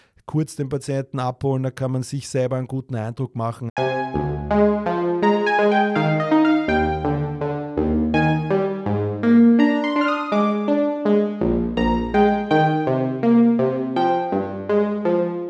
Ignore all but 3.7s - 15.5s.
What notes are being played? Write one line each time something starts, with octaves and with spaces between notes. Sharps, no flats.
C3 G#5
D2
G#3
F3
G#3 A#5
G#5
G#3
G5
D#3 F5
D#5
D#4
F5
D#2 G5
D3
D3
D#2
D#3 G#5
G3
G#2
A#3
D4 A#5
C6
D4
F6
D#6
G#3 D6
D4
G#3
A#1
A#1 A#5
G#3 G5
D#3 G5
C3
A#3
C3
F3 G5
G2
G#3
F3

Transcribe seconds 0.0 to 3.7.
kurz den Patienten abholen, da kann man sich selber einen guten Eindruck machen.